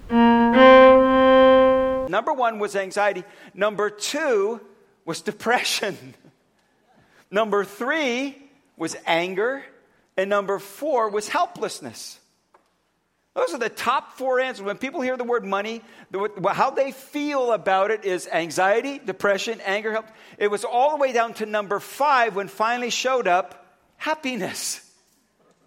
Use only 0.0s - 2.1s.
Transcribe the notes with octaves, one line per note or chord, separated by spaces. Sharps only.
A#3
C4
C4